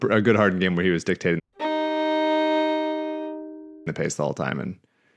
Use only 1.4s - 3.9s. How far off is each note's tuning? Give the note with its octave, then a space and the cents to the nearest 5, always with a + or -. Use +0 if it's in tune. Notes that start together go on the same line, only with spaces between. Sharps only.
D#4 +0 G4 +0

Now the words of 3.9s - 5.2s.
the pace the whole time, and